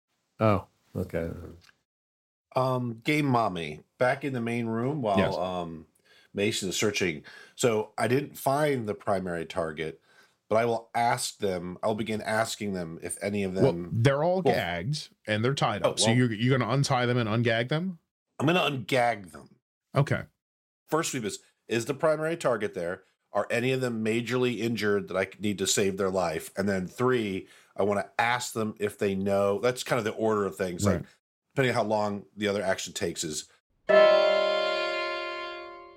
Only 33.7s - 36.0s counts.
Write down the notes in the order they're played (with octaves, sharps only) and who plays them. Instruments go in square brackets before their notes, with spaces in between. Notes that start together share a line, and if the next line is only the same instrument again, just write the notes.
[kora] G3 E5 [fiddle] F4 C#5 [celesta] D#5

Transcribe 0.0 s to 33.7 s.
Oh, okay. Um, game mommy back in the main room while Yes. um Mason is searching. So I didn't find the primary target, but I will ask them. I'll begin asking them if any of them. Well, them. they're all well- gagged and they're tied up. Oh, up. so you're you're gonna untie them and ungag them. I'm going to ungag them. Okay. First sweep is is the primary target there? Are any of them majorly injured that I need to save their life? And then three, I want to ask them if they know. That's kind of the order of things. Right. Like depending on how long the other action takes is,